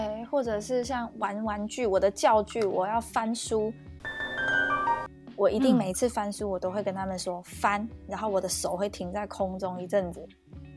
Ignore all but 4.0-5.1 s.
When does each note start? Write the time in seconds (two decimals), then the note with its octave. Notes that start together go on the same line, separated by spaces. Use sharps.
4.05 A6
4.20 A6
4.38 G6
4.48 G6
4.53 F#6
4.70 D6
4.87 A#5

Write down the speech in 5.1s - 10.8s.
我一定每次翻书，我都会跟他们说翻，嗯、然后我的手会停在空中一阵子，